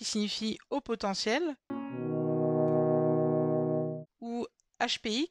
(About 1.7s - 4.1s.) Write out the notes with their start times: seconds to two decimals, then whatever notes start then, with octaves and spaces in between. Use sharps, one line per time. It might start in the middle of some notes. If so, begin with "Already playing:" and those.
Already playing: A#2 C#4
1.90 B2 D#3